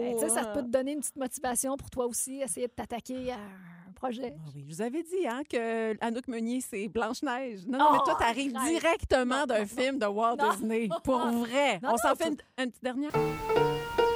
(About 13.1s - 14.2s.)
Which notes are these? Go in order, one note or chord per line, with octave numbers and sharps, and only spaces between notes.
D#2 A4
A4
D3 A#4
A#4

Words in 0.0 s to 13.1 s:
Ben, tu sais, ça peut te donner une petite motivation pour toi aussi, essayer de t'attaquer à un projet. Ah oui, je vous avais dit hein, que Anouk Meunier, c'est Blanche-Neige. Non, non, mais Oh, toi, t'arrives directement d'un film de Walt. Disney. Pour vrai. Non, On s'en fait une, une petite dernière?